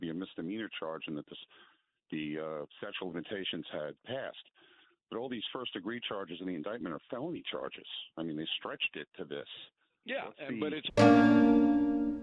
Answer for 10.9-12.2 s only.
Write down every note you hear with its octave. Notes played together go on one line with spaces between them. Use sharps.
A#3 C#4 D4